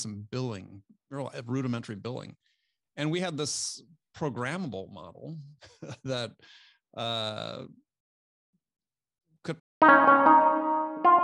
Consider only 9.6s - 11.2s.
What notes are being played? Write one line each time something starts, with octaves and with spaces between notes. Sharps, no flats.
D#4
C#4
C#4
D#4
F4